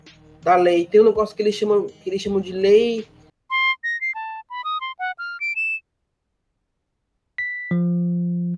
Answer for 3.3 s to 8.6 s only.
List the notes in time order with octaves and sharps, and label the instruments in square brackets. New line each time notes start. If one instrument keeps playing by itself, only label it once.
[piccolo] C6
A#6
C7
A5
B5
D#6
C6
F#5
F6
D7
E7
[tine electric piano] B6
F3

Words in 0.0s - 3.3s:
da lei. Tem um negócio que eles chamam, que eles chamam de lei,